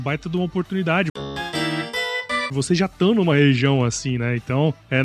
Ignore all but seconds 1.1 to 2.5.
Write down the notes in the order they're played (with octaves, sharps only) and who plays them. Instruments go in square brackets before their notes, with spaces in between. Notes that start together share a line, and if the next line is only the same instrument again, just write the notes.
[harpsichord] C#2
[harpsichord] F3 [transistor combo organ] G#5
[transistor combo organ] D#3 E4 [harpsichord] A#3 G4 D5
[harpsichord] A4 F5 [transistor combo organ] B4
[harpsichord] B3 [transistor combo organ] D5 B5 D6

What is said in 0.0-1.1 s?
baita de uma oportunidade.